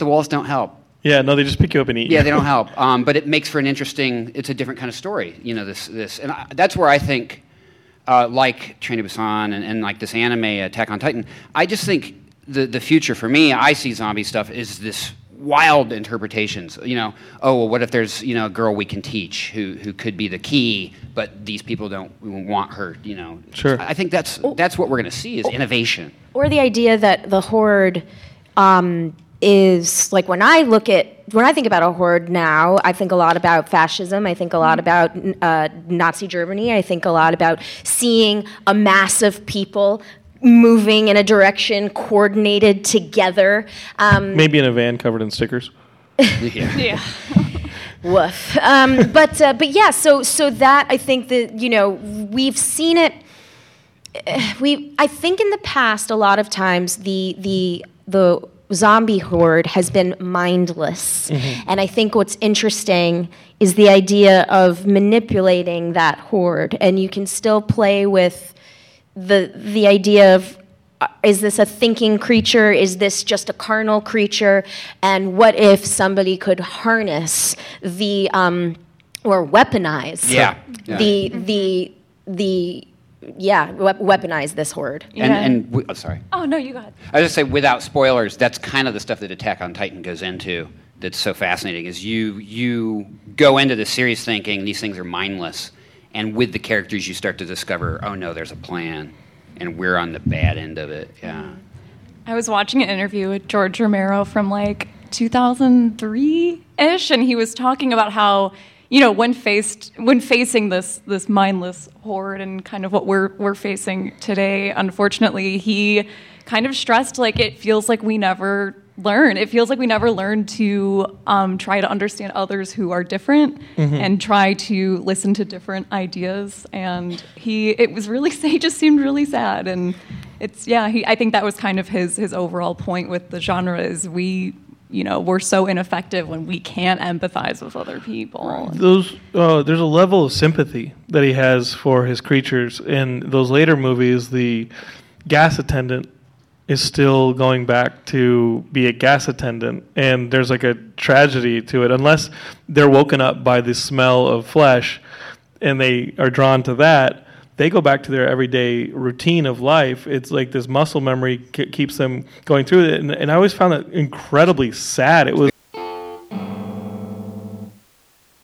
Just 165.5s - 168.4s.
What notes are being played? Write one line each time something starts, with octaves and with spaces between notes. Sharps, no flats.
F4 A4
G#2 C3 G3 A3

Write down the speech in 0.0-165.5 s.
The walls don't help. Yeah, no, they just pick you up and eat. Yeah, they don't help. Um, but it makes for an interesting. It's a different kind of story. You know, this this, and I, that's where I think, uh, like Train to Busan and, and like this anime Attack on Titan, I just think the the future for me, I see zombie stuff is this wild interpretations. You know, oh well, what if there's you know a girl we can teach who who could be the key, but these people don't want her. You know, Sure. I think that's that's what we're going to see is innovation. or the idea that the horde um, is like when I look at when I think about a horde now, I think a lot about fascism. I think a lot about uh, Nazi Germany. I think a lot about seeing a mass of people moving in a direction, coordinated together. Um, Maybe in a van covered in stickers. Yeah. Yeah. Woof. Um, but uh, but yeah, so so that I think that you know we've seen it. eh, We I think in the past a lot of times the the the zombie horde has been mindless, and I think what's interesting is the idea of manipulating that horde, and you can still play with the the idea of uh, is this a thinking creature? Is this just a carnal creature? And what if somebody could harness the um, or weaponize Yeah. Yeah. the the the yeah weaponize this horde And Yeah. and we, oh, sorry. Oh no, you got it. I was just say without spoilers, that's kind of the stuff that Attack on Titan goes into. That's so fascinating. Is you you go into the series thinking these things are mindless, and with the characters you start to discover, oh no, there's a plan, and we're on the bad end of it. Yeah. I was watching an interview with George Romero from like 2003 ish, and he was talking about how you know, when faced when facing this this mindless horde and kind of what we're we're facing today, unfortunately, he kind of stressed like it feels like we never learn. It feels like we never learn to um, try to understand others who are different and try to listen to different ideas. And he, it was really, he just seemed really sad. And it's yeah, he, I think that was kind of his his overall point with the genre is we. You know, we're so ineffective when we can't empathize with other people. those uh, there's a level of sympathy that he has for his creatures. In those later movies the gas attendant is still going back to be a gas attendant and there's like a tragedy to it. Unless they're woken up by the smell of flesh and they are drawn to that they go back to their everyday routine of life it's like this muscle memory k- keeps them going through it and, and i always found that incredibly sad it was